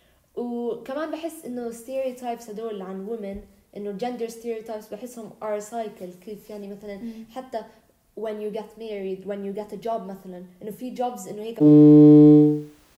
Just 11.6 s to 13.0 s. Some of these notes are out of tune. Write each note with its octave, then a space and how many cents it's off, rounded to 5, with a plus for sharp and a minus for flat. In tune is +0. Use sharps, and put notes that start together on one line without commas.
D3 +30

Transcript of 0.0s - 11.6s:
وكمان بحس انه stereotypes هدول عن women انه gender stereotypes بحسهم are cycle كيف يعني مثلا حتى when you get married when you get a job مثلا انه في jobs انه هيك